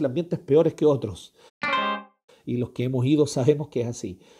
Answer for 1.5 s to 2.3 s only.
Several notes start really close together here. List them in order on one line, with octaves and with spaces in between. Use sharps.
D4 C#4 C5 G#3 G4